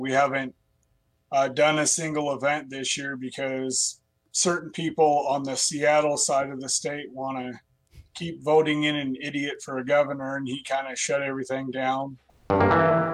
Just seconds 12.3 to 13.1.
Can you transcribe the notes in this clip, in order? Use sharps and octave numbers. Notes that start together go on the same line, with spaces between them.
G2
A#3
E3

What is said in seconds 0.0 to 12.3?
We haven't uh, done a single event this year because certain people on the Seattle side of the state want to keep voting in an idiot for a governor, and he kind of shut everything down.